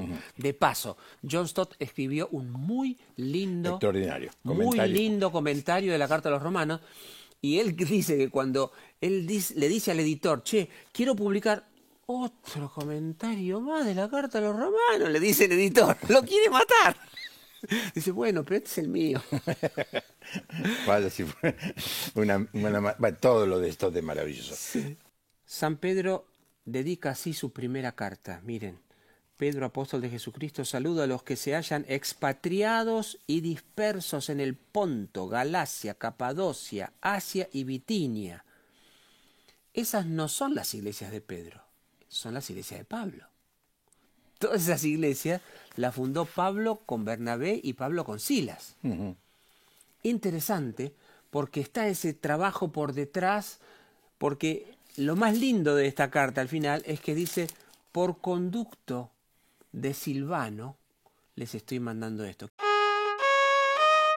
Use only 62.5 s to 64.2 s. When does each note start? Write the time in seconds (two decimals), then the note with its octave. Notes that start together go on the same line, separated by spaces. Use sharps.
62.61 G#4
63.20 C#5
63.79 D#5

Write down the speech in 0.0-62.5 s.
De paso, John Stott escribió un muy lindo, extraordinario, muy lindo comentario de la Carta a los Romanos. Y él dice que cuando él le dice al editor, che, quiero publicar otro comentario más de la carta a los romanos, le dice el editor. Lo quiere matar. Dice, bueno, pero este es el mío. Vaya, si fue una, todo lo de esto es maravilloso. San Pedro dedica así su primera carta. Miren, Pedro, apóstol de Jesucristo, saluda a los que se hallan expatriados y dispersos en el Ponto, Galacia, Capadocia, Asia y Bitinia. Esas no son las iglesias de Pedro son las iglesias de Pablo. Todas esas iglesias las fundó Pablo con Bernabé y Pablo con Silas. Interesante porque está ese trabajo por detrás, porque lo más lindo de esta carta al final es que dice, por conducto de Silvano, les estoy mandando esto.